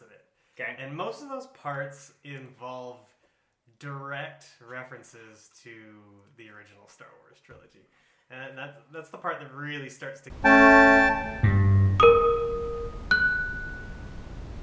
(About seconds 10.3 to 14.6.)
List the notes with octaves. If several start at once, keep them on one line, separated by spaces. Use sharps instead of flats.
A3 C#4 G5 A5
G2
A#4 D#6
F#6